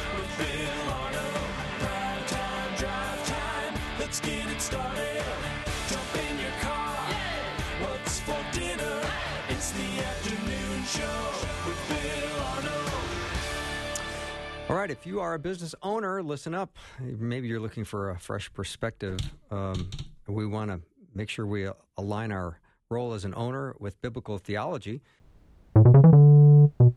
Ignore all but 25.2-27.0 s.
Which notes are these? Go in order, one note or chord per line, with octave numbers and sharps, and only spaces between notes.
A2
B2
C#3
E3
D3
B2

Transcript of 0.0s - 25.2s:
with Bill Arnold. Prime time, drive time. Let's get it started. All right, if you are a business owner, listen up. Maybe you're looking for a fresh perspective. Um, we want to make sure we align our role as an owner with biblical theology.